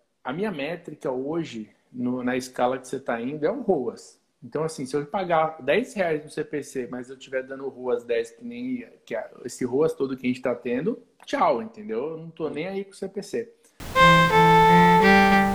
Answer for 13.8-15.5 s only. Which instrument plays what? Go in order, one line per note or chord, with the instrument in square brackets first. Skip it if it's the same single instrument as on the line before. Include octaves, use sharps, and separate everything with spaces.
[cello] E3 [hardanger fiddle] C5
[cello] E3 [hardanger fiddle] A4
[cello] F3
[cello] G3 [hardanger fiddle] G4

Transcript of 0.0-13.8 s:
a minha métrica hoje, no, na escala que você está indo, é um ROAS. Então, assim, se eu pagar 10 reais no CPC, mas eu estiver dando ROAS 10, que nem que esse ROAS todo que a gente está tendo, tchau, entendeu? Eu não estou nem aí com o CPC.